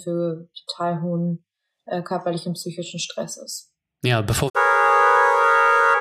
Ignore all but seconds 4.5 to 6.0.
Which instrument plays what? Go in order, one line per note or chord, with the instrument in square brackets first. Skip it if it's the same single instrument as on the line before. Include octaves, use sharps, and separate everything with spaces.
[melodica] G#4 A#4 B4 C#5